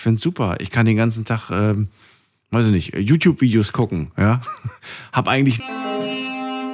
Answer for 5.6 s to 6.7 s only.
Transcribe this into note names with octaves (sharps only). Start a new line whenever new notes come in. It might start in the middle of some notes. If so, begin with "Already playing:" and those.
Already playing: C4
A3
G#3
C4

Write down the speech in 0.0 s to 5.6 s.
finde super. Ich kann den ganzen Tag, ähm, weiß ich nicht, YouTube-Videos gucken, ja. Hab eigentlich